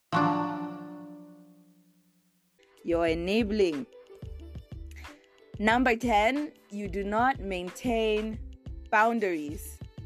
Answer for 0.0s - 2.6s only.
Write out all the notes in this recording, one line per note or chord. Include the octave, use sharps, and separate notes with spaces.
F3 F#3 D4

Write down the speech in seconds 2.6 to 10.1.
you're enabling. Number 10, you do not maintain boundaries.